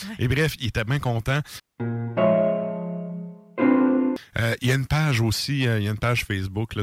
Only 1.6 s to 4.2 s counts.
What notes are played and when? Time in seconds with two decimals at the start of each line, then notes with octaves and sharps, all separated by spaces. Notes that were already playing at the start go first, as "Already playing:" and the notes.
1.80 A#2
2.17 F3 G#3 C#5 E5
3.58 A3 C4 D4 F4 B4 C5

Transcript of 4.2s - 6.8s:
Euh, il y a une page aussi, euh, il y a une page Facebook, là,